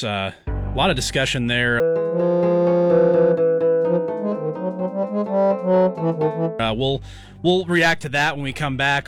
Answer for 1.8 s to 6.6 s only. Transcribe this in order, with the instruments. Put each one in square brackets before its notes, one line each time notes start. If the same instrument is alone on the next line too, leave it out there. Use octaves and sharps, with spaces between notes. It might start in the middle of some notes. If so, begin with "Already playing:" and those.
Already playing: [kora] E3
G#3
[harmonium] F3
[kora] G#3
G#3
C#4
E3
E3
E3
E3
[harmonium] F3 [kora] D#4
[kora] A3
[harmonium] G#3
[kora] C4
[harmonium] D#3
[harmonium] F#3 [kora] D#4
[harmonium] F#3
[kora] C4
[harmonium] G3
[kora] C4
[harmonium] G#3
[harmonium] G3 [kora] A3
[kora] C4
[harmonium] F#3
[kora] A3
[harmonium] E3 [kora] A3
[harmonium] D#3
[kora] A3
[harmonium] E3